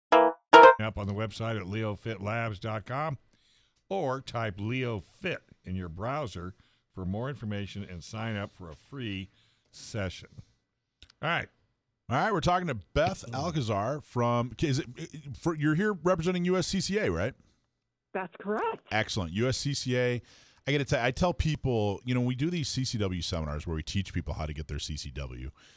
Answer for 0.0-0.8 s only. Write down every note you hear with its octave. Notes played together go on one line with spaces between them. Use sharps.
E3 A#3
E3 A3 A#4
C5